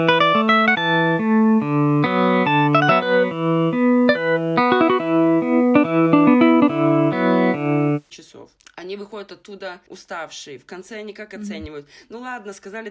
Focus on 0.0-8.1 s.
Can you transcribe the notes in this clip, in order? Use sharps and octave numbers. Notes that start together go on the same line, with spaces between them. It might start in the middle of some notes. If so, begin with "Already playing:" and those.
Already playing: E3
B4
D5
A3
E5
F#5
E3 A5
A3
D3
F#3 B3
D3 A5
E5
F#5
F#3 B3 E5
B4
E3
B3
D5
E3 B4
B3
F#4
E4
F#4
E3 E4
B3
D4
E3 E4
D4
B3
E4
D4
D3 E4
F#3 B3
D3